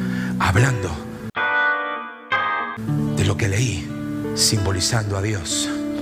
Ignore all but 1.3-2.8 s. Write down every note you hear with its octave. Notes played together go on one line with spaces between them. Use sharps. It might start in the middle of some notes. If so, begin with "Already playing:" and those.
A#3 D4 D#4 F#4 B4
A#3 D#4 G4 G#4 C5